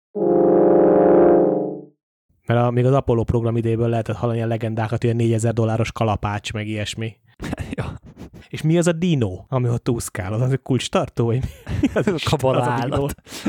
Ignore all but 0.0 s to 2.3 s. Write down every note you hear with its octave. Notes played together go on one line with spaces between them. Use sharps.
D3 F3 G3 D#4 F4 G#4